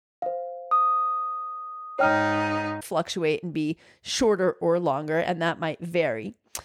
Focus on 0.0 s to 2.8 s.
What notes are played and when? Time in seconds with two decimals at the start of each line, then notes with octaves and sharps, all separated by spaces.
0.22 C5 F5
0.71 D#6
1.99 G#2 D#4 C#5 G5 F6